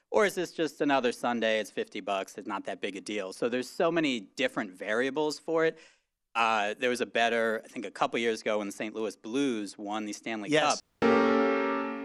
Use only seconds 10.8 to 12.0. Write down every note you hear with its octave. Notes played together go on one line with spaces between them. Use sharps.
A#3 C#4 G4 A4 A#4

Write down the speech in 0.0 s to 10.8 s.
Or is this just another Sunday? It's 50 bucks. It's not that big a deal. So there's so many different variables for it. Uh, there was a better, I think a couple years ago when the St. Louis Blues won the Stanley yes.